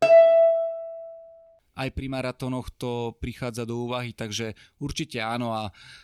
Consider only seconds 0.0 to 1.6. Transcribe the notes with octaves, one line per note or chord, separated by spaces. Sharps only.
E5